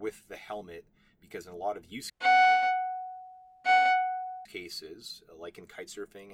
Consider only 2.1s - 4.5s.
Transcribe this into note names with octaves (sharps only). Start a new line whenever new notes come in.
F#5
F#5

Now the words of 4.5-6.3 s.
cases, like in kite surfing,